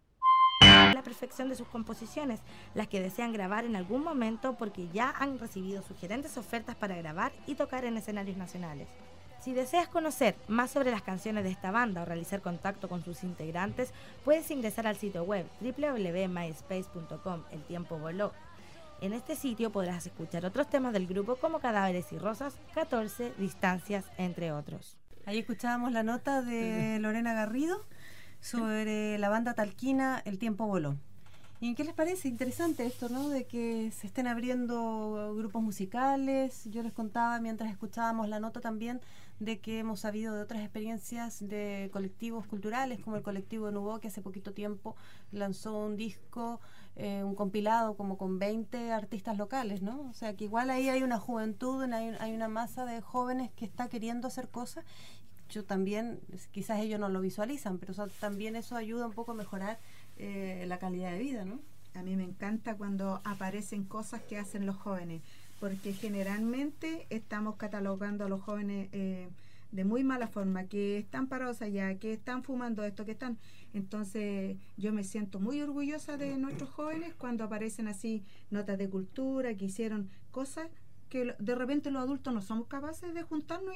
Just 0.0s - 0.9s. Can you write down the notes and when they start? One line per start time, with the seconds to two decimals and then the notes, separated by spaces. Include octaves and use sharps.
0.23 C6
0.62 G2 F#7